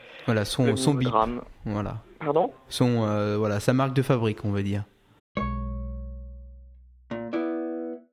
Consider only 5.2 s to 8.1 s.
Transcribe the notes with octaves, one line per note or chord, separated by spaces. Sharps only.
B1 G#3 C#5
A#2
B3 E4 D5